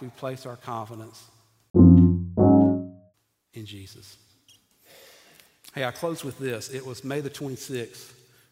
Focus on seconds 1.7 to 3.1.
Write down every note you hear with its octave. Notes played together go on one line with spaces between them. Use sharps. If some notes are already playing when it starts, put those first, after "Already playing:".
F#2 F3 C4
G#2 F#3 C#4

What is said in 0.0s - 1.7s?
we place our confidence